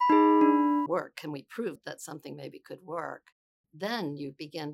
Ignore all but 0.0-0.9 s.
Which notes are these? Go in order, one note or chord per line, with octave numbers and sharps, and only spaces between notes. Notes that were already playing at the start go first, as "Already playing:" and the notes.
Already playing: B5
D#4 G#4
D4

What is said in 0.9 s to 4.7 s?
work? Can we prove that something maybe could work? Then you begin